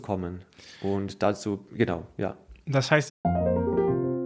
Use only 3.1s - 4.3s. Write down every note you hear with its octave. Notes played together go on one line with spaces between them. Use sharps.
F2 F5
D#5
A#3
C5
C4 A#4
G4
F3 G4 A#4
C3 F4
C4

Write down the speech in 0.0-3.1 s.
kommen. Und dazu, genau, ja. Das heißt,